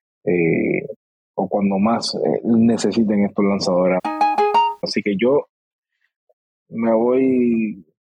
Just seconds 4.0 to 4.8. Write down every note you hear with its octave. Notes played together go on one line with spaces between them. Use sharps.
D#4 G#5
G#5
G#4 G#5
A#5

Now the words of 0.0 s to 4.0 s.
eh, o cuando más necesiten estos lanzadores.